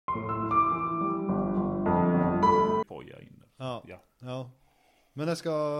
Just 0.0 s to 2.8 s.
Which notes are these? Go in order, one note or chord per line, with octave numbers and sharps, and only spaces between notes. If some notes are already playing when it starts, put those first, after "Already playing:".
C6
A2
E6
E4
D6
E3
G3
G1
G1
F2
G1
A3 B5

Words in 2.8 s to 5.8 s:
Poja in där. Ja. Ja. ja. Men när ska